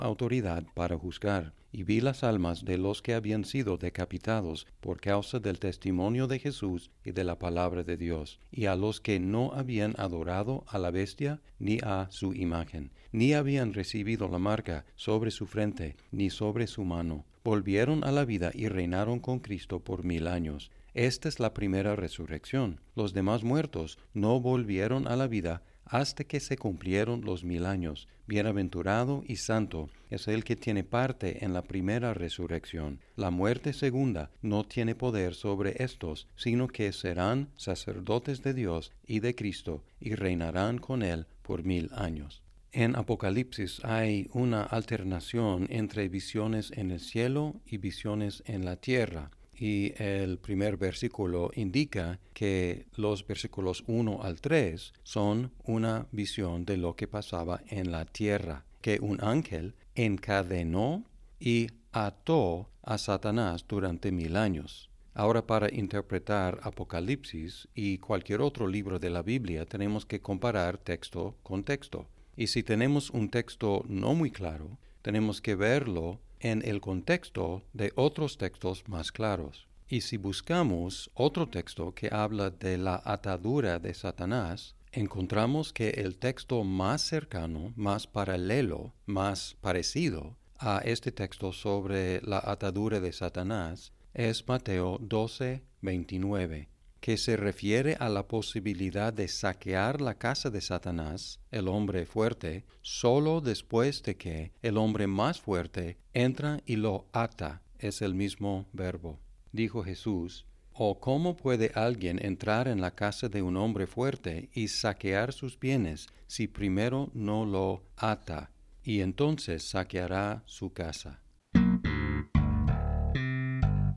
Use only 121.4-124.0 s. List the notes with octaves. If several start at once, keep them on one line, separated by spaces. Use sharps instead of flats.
B1 F#3 A#3
D2 G#2
G1 D2
D1
C3
G1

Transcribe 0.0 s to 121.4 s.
autoridad para juzgar, y vi las almas de los que habían sido decapitados por causa del testimonio de Jesús y de la palabra de Dios, y a los que no habían adorado a la bestia ni a su imagen, ni habían recibido la marca sobre su frente ni sobre su mano. Volvieron a la vida y reinaron con Cristo por mil años. Esta es la primera resurrección. Los demás muertos no volvieron a la vida hasta que se cumplieron los mil años. Bienaventurado y santo es el que tiene parte en la primera resurrección. La muerte segunda no tiene poder sobre estos, sino que serán sacerdotes de Dios y de Cristo, y reinarán con él por mil años. En Apocalipsis hay una alternación entre visiones en el cielo y visiones en la tierra y el primer versículo indica que los versículos 1 al 3 son una visión de lo que pasaba en la tierra, que un ángel encadenó y ató a Satanás durante mil años. Ahora para interpretar Apocalipsis y cualquier otro libro de la Biblia tenemos que comparar texto con texto. Y si tenemos un texto no muy claro, tenemos que verlo en el contexto de otros textos más claros. Y si buscamos otro texto que habla de la atadura de Satanás, encontramos que el texto más cercano, más paralelo, más parecido a este texto sobre la atadura de Satanás es Mateo 12, 29 que se refiere a la posibilidad de saquear la casa de Satanás, el hombre fuerte, solo después de que el hombre más fuerte entra y lo ata. Es el mismo verbo. Dijo Jesús, ¿O cómo puede alguien entrar en la casa de un hombre fuerte y saquear sus bienes si primero no lo ata? Y entonces saqueará su casa.